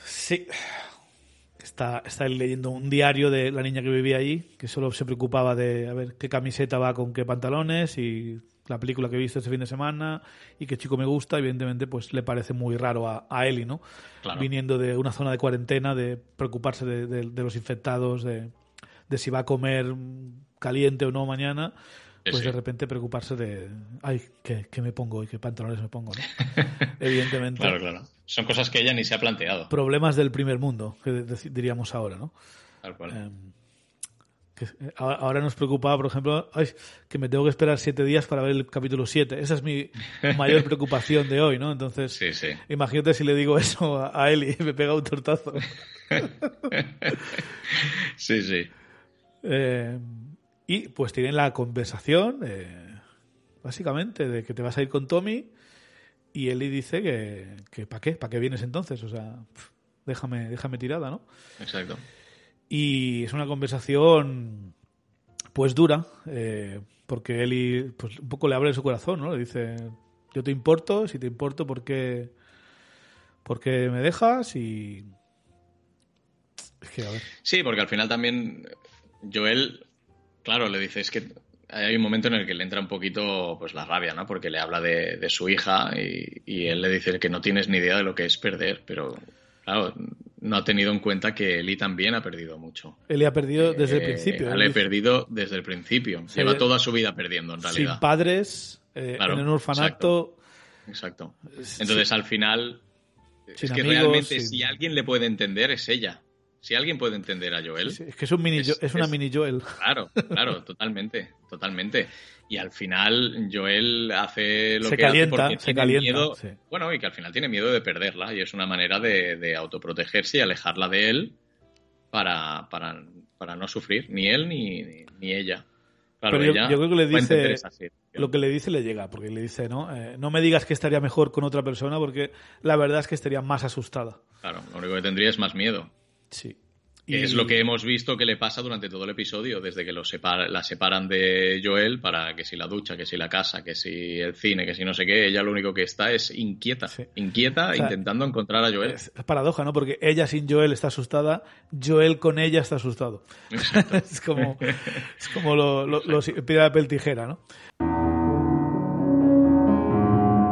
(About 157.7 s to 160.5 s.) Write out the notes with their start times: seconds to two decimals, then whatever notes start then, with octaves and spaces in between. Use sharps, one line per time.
157.80 E2
158.03 E2
158.27 D3
158.50 E2
158.73 F#3
158.98 C#4
159.21 C#4
159.44 E2
159.67 G#3
159.90 G#2
160.13 G#2
160.36 G#3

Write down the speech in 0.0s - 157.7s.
Sí. Está, está él leyendo un diario de la niña que vivía allí, que solo se preocupaba de a ver qué camiseta va con qué pantalones y la película que he visto este fin de semana y qué chico me gusta. Evidentemente, pues le parece muy raro a, a Ellie, ¿no? Claro. Viniendo de una zona de cuarentena, de preocuparse de, de- de los infectados, de, de si va a comer caliente o no mañana. Pues sí. de repente preocuparse de, ay, ¿qué, qué me pongo y qué pantalones me pongo, ¿no? Evidentemente Claro, claro. Son cosas que ella ni se ha planteado. problemas del primer mundo, que diríamos ahora, ¿no? Tal cual. Eh, que, eh, ahora nos preocupaba, por ejemplo, ay, que me tengo que esperar siete días para ver el capítulo 7. Esa es mi mayor preocupación de hoy, ¿no? Entonces, Sí, sí. imagínate si le digo eso a, Eli y me pega un tortazo. Sí, sí. Eh, y pues tienen la conversación, eh, básicamente, de que te vas a ir con Tommy y Eli dice que, que ¿para qué? ¿Para qué vienes entonces? O sea, déjame, déjame tirada, ¿no? Exacto. Y es una conversación pues dura, eh, porque Eli pues, un poco le abre su corazón, ¿no? Le dice, yo te importo, si te importo, ¿por qué, por qué me dejas? Y... Es que, a ver, Sí, porque al final también Joel, claro, le dice, es que hay un momento en el que le entra un poquito pues la rabia, ¿no? Porque le habla de, de su hija y, y él le dice que no tienes ni idea de lo que es perder, pero claro, no ha tenido en cuenta que Eli también ha perdido mucho. Eli ha perdido desde el Eh, principio. Le Él he dice, perdido desde el principio. Sí, Lleva toda su vida perdiendo, en sin realidad. padres, eh, Claro, en un orfanato, Exacto. Entonces, al final, Sin es que amigos, realmente sin- si alguien le puede entender es ella. Si alguien puede entender a Joel, Sí, es que es, un mini Es- Jo- es una es- mini Joel. Claro, claro, totalmente, totalmente. Y al final Joel hace lo Se que calienta, hace porque se tiene calienta, miedo, sí. bueno, y que al final tiene miedo de perderla y es una manera de, de autoprotegerse y alejarla de él para, para, para no sufrir ni él ni, ni, ni ella. Claro, Pero yo, ella yo creo que le dice lo que le dice le llega, porque le dice, ¿no? Eh, no me digas que estaría mejor con otra persona, porque la verdad es que estaría más asustada. Claro, lo único que tendría es más miedo. Sí. Que Y- es lo que hemos visto que le pasa durante todo el episodio, desde que lo separa- la separan de Joel para que si la ducha, que si la casa, que si el cine, que si no sé qué, ella lo único que está es inquieta, Sí. inquieta O sea, intentando encontrar a Joel. Es paradoja, ¿no? Porque ella sin Joel está asustada, Joel con ella está asustado. es como, es como lo, lo, lo- piedra, papel, tijera, ¿no?